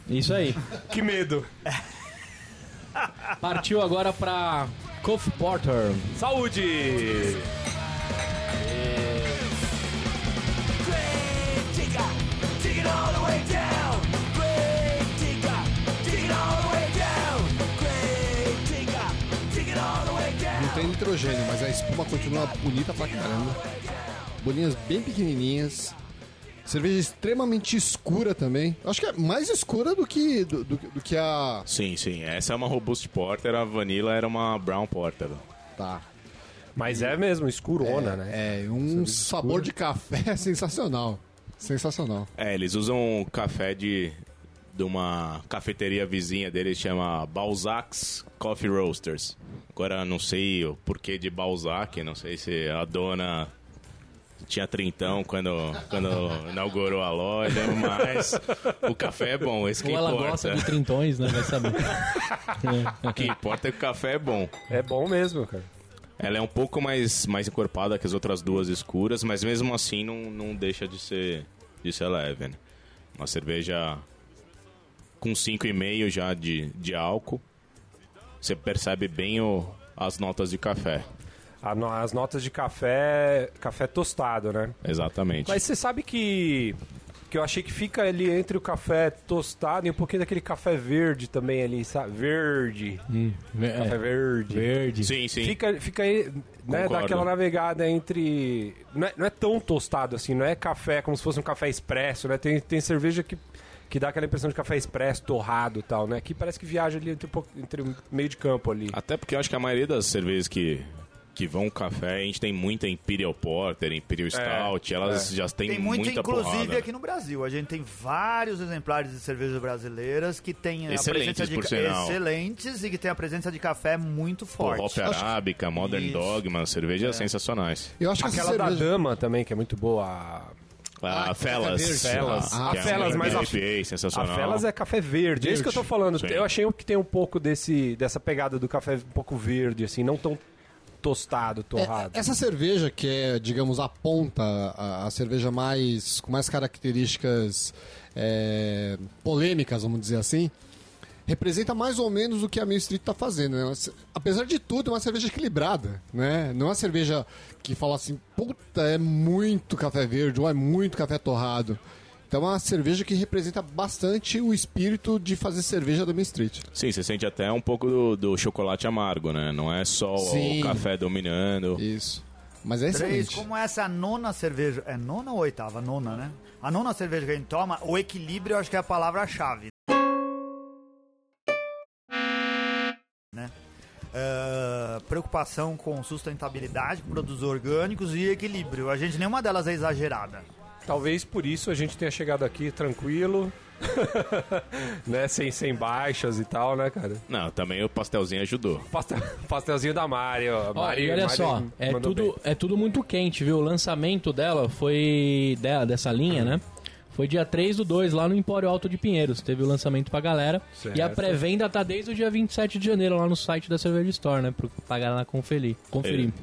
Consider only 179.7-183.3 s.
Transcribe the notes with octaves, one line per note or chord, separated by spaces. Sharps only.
C#4 C5 C#5
D5
A#3 C4 B4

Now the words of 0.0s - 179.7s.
Isso aí. Que medo. Partiu agora pra Coffee Porter. Saúde! Tem nitrogênio, mas a espuma continua bonita pra caramba. Bolinhas bem pequenininhas. Cerveja extremamente escura também. Acho que é mais escura do que, do, do- do que a. Sim, sim. Essa é uma Robust Porter, a Vanilla era uma Brown Porter. Tá. Mas é mesmo, escurona, né? É, um sabor de café sensacional. Sensacional. É, eles usam café de, de uma cafeteria vizinha deles, chama Balzac's Coffee Roasters. Agora, não sei o porquê de Balzac, não sei se a dona tinha trintão quando, quando inaugurou a loja, mas o café é bom, esse que Ou ela importa. gosta de trintões, né? Vai saber. O que importa é que o café é bom. É bom mesmo, cara. Ela é um pouco mais, mais encorpada que as outras duas escuras, mas mesmo assim não, não deixa de ser, de ser leve. né? Uma cerveja com 5,5 já de, de álcool. Você percebe bem o, as notas de café. No- as notas de café, café tostado, né? Exatamente. Mas você sabe que que eu achei que fica ali entre o café tostado e um pouquinho daquele café verde também ali, sabe? Verde. Café É, verde. verde. Sim, sim. Fica, fica aí, né, dá aquela navegada entre... Não é, não é tão tostado assim, não é café como se fosse um café expresso, né? Tem, tem cerveja que, que dá aquela impressão de café expresso, torrado e tal, né? Aqui parece que viaja ali entre, um pouco- entre o meio de campo ali. Até porque eu acho que a maioria das cervejas que, que vão café, a gente tem muita Imperial Porter, Imperial Stout, elas já têm Tem muito, muita inclusive, porrada. aqui no Brasil. A gente tem vários exemplares de cervejas brasileiras que têm a Excelentes, presença de por sinal. excelentes e que tem a presença de café muito O forte. Hop Arábica, Modern Isso. Dogma, cervejas sensacionais. Eu acho que Aquela da cerveja... dama também, que é muito boa. A- A Ah, Felas. Felas. Ah, a é Felas, um mas a, sensacional. a Felas é café verde. É isso que eu tô falando. Sim. Eu achei que tem um pouco desse, dessa pegada do café um pouco verde, assim, não tão tostado, torrado. É, essa cerveja que é, digamos, a ponta, a, a cerveja mais com mais características é, polêmicas, vamos dizer assim, representa mais ou menos o que a Main Street está fazendo. Né? Apesar de tudo, é uma cerveja equilibrada, né? Não é uma cerveja que fala assim, puta, é muito café verde ou é muito café torrado. Então é uma cerveja que representa bastante o espírito de fazer cerveja da Main Street. Sim, você sente até um pouco do, do chocolate amargo, né? Não é só Sim. o café dominando. Isso. Mas é Três, excelente. como essa é a nona cerveja. É nona ou oitava? Nona, né? A nona cerveja que a gente toma, o equilíbrio eu acho que é a palavra-chave,